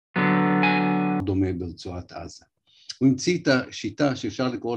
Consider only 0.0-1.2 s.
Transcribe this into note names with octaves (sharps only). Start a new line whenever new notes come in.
D3 F#3 B3
G#5